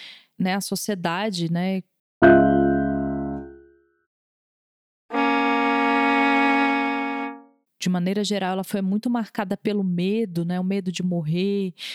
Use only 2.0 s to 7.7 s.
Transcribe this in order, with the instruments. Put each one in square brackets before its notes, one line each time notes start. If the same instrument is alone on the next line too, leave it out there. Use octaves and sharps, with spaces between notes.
[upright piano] C#2 F4 E5 F#6 G6
[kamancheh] A#3 C#4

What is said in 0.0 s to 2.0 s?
né, a sociedade, né,